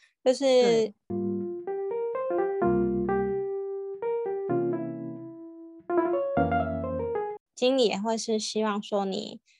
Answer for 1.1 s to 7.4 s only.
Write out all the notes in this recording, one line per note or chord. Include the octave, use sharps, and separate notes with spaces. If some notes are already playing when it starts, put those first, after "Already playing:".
Already playing: G#2 G3 A#3 F4
G4
A#4
C5
F4
G4
C#2 C3 G3 A#3 F4
G4
A#4
G4
C3 E3 A#3 C#4 F4
E4
F4
E4
F4
C#5
F2 E3 A#3 C#4 F5
F5
E5
C5
A#4
G#4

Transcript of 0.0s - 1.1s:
就是